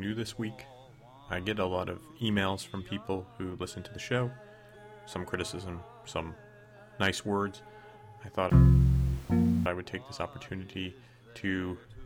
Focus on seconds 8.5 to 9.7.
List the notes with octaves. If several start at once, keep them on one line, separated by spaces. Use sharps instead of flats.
C2 C3 F3
F#2 F3 A#3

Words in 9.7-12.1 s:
I would take this opportunity to